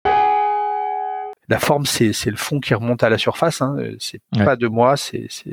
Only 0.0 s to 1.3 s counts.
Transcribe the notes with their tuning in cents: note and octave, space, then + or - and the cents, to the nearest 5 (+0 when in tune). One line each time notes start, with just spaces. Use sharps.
G#4 +0 F#5 +30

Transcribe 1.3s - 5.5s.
la forme, c'est, le fond qui remonte à la surface. Hein. C'est pas de moi, c'est,